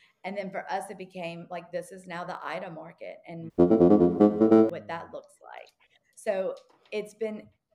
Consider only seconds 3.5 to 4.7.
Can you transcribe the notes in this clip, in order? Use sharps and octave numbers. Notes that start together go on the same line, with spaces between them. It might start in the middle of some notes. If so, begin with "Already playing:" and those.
F2
A2
F2
G#2
F2
G#2
A2
A2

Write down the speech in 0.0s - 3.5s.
And then for us, it became like this is now the IDA market and mm-hmm.